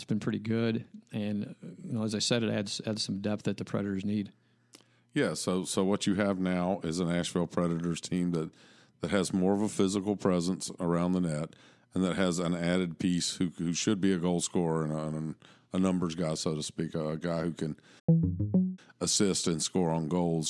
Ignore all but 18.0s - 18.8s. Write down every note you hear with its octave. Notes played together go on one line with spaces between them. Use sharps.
E3
F#2
G#2
F#3